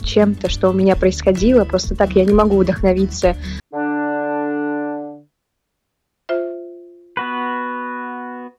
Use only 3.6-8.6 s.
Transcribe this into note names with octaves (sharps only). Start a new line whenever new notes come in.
D3 D4
F4 C5 E5
B3 F#4 B4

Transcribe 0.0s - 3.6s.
чем-то, что у меня происходило. Просто так я не могу вдохновиться